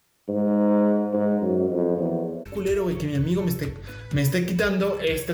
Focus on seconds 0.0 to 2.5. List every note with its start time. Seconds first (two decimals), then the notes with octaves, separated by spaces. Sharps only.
0.28 G#2
1.13 G#2
1.41 F#2
1.69 F2
1.98 E2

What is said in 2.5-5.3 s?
culero, güey, que mi amigo me esté, me esté quitando este